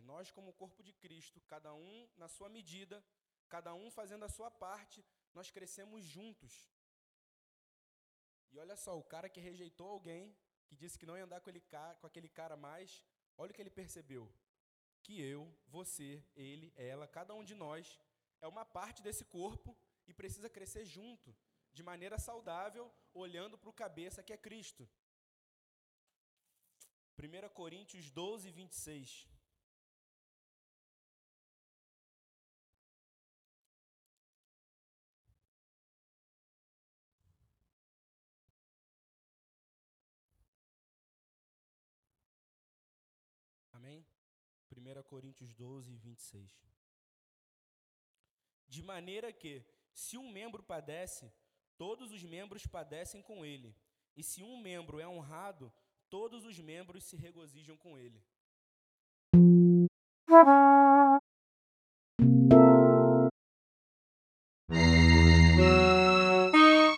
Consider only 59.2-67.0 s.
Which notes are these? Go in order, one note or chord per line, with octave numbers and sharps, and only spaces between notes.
F3
E4
C#4
C3 A#3
C4 F4 A4 A#4 E5
E2 A#5 C7
F#3 E6
D#4 C#6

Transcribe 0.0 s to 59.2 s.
Nós, como corpo de Cristo, cada um na sua medida, cada um fazendo a sua parte, nós crescemos juntos. E olha só, o cara que rejeitou alguém, que disse que não ia andar com, ele, com aquele cara mais, olha o que ele percebeu. Que eu, você, ele, ela, cada um de nós é uma parte desse corpo e precisa crescer junto, de maneira saudável, olhando para o cabeça que é Cristo. 1 Coríntios 12, 26. 1 Coríntios 12, 26. De maneira que, se um membro padece, todos os membros padecem com ele. E se um membro é honrado, todos os membros se regozijam com ele.